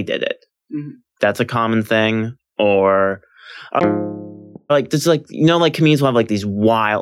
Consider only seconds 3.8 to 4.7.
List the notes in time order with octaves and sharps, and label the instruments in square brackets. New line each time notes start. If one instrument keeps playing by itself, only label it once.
[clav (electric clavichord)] G#2 F3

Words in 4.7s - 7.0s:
like this like you know like comedians will have like these wild